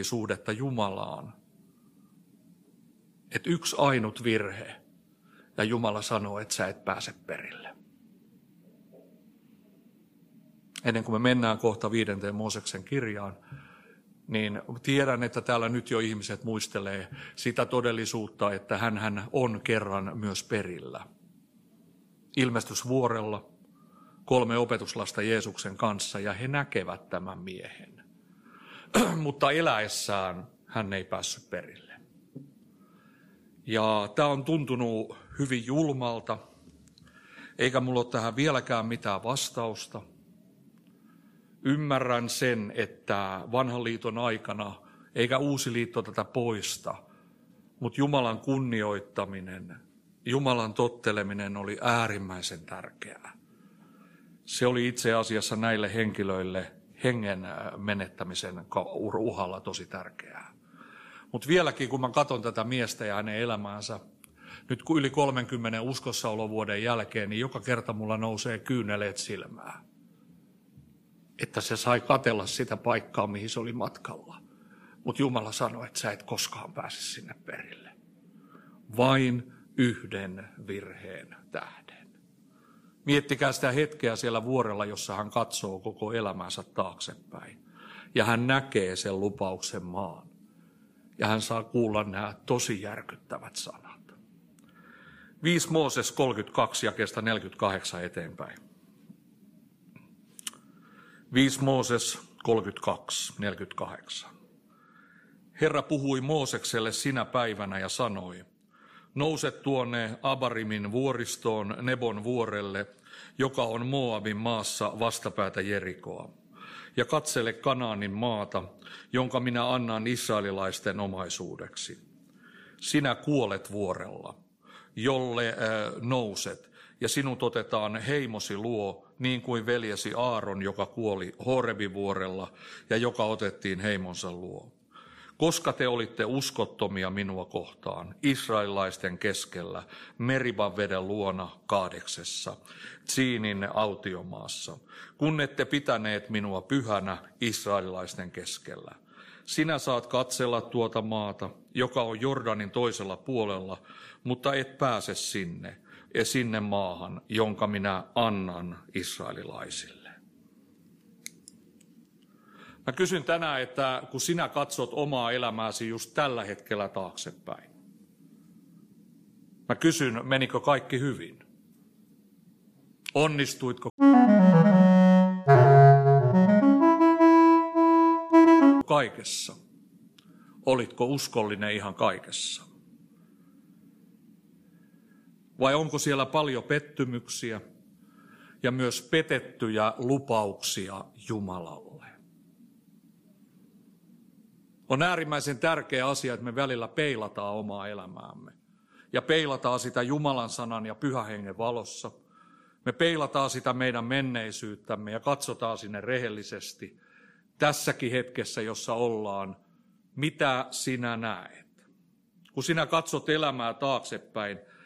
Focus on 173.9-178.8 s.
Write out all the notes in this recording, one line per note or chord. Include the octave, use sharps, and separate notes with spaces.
C#4
B3
G#3
F#3
E3
G#3
F#3
C#3
B2
C#3
C#3
B2
F#3
G#3
C#4
E4
E4
E4
E4
E4
E4
C#4